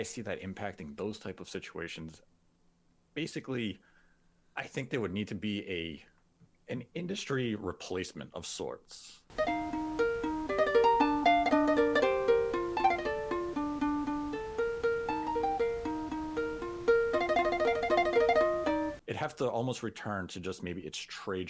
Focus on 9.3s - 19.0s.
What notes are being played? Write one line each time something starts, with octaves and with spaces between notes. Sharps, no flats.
D#5
D#4 F5
D#4
A#4
D#4
G4 D5
D#5
D5
A#4
A#5
D4 A5
D4 F5
F5
D4 D#5
D#5
A#4 D5
D5
G4 C5
A#4
F4
A5
F4 G5
F5
D#5
A4 D5
F4
D4
D4
D4
A4
A#4
A#4
D#4 A5
A#5
A#4
G5
A#4 F5
D#4
D#4
A#4
F4
A#4
F4 D#5
F5
D#5
F5
F4
D#5
F5
D#5
A#4 F5
D#5
F5
F4 D#5
F5
D#5
F5
A#4 D#5
F5
D#5
F4
D#4 D5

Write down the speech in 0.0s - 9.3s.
see that impacting those type of situations, basically, I think there would need to be a an industry replacement of sorts.